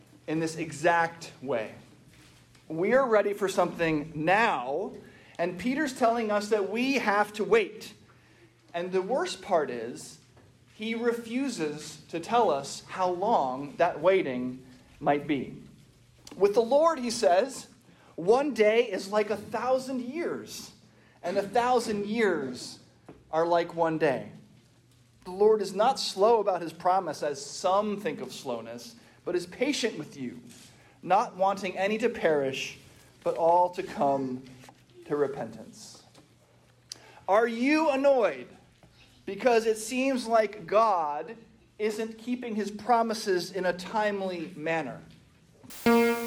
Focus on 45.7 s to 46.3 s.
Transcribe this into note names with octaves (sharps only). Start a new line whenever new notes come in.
A#3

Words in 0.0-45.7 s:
in this exact way. We are ready for something now, and Peter's telling us that we have to wait. And the worst part is, he refuses to tell us how long that waiting might be. With the Lord, he says, one day is like a thousand years, and a thousand years are like one day. The Lord is not slow about his promise, as some think of slowness, but is patient with you, not wanting any to perish, but all to come to repentance. Are you annoyed because it seems like God isn't keeping his promises in a timely manner?